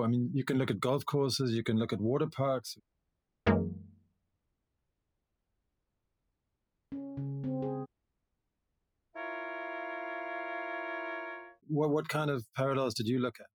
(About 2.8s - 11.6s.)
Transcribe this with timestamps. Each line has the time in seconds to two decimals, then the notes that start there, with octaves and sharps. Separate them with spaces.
3.47 F#2 E3 G#3 A#3
6.92 C#4
7.17 C#3
7.44 C4
7.62 G#4
9.16 E4 F4 A#4 C#5 F5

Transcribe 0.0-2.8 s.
I mean, you can look at golf courses, you can look at water parks.